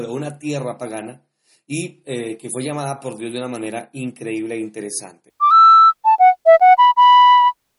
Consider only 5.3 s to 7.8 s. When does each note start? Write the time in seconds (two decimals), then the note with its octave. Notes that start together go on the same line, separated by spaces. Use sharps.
5.41 D6
5.51 E6
6.05 A5
6.19 F#5
6.46 E5
6.61 F#5
6.78 B5
6.97 B5